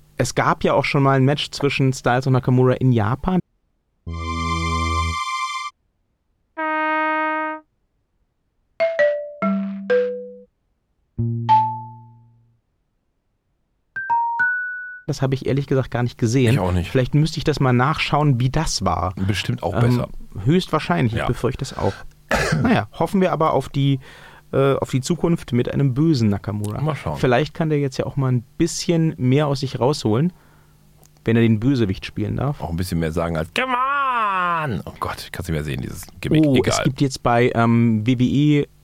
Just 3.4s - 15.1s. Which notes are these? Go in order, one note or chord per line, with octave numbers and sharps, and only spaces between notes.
E2 C6 D6
D#4
E5
D5
G3
B4
A#2
A5
G6
A#5
F#6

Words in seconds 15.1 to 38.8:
Das habe ich ehrlich gesagt gar nicht gesehen. Ich auch nicht. Vielleicht müsste ich das mal nachschauen, wie das war. Bestimmt auch Ähm, besser. höchstwahrscheinlich, Ja. ich befürchte es auch. naja, hoffen wir aber auf die, äh, auf die Zukunft mit einem bösen Nakamura. Mal schauen. Vielleicht kann der jetzt ja auch mal ein bisschen mehr aus sich rausholen, wenn er den Bösewicht spielen darf. Auch ein bisschen mehr sagen als Come on! Oh Gott, kannst du nicht mehr sehen, dieses Gimmick. Oh, Egal. es gibt jetzt bei ähm, WWE